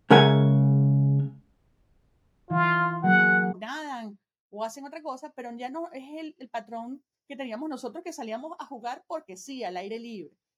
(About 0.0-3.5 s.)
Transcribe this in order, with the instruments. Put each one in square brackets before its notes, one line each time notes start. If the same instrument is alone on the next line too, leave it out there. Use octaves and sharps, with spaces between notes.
[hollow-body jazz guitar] C#3 G#3 A#4 E5 F#5 G#5
[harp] E3 [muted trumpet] F4
[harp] F#3 A#3 G#4 [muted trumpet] F#5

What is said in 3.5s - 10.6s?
nadan o hacen otra cosa, pero ya no es el, el patrón que teníamos nosotros que salíamos a jugar porque sí, al aire libre.